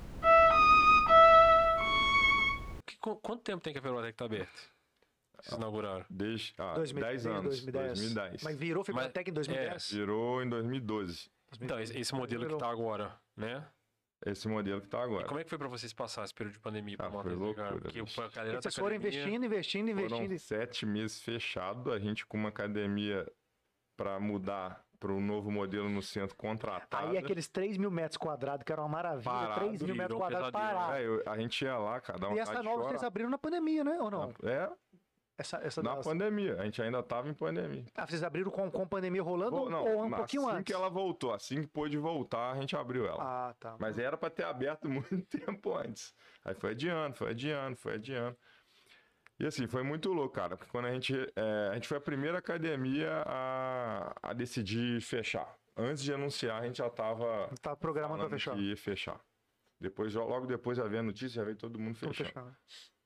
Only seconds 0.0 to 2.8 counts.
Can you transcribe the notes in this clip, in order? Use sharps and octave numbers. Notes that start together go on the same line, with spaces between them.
E5
D#6
E5
C#6